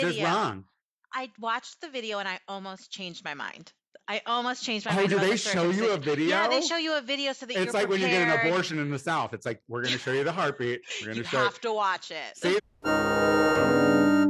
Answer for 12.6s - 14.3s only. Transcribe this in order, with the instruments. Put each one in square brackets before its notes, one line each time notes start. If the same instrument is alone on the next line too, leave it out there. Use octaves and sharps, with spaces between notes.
[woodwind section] C#2 D#3 [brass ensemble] G#2 [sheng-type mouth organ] D#4 F6
[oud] G2 [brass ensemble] C#3 B3